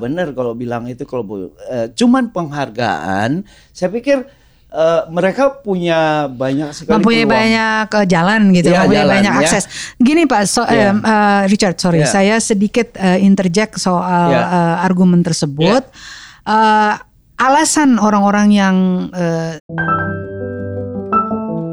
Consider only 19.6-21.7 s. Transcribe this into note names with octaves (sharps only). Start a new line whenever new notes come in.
E3
G6
G2 E6
G6
G3
G2
B3
G2
B3
G3
A3 E6
A3
E3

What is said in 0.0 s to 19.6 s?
benar kalau bilang itu kalau eh, cuman penghargaan. Saya pikir eh, mereka punya banyak sekali mempunyai peluang. banyak ke jalan gitu, Iya, mempunyai jalan, banyak ya. akses. Gini Pak, so, Iya. em, eh, Richard, sorry, Iya. saya sedikit eh, interject soal Iya. eh, argumen tersebut. Eh, alasan orang-orang yang eh,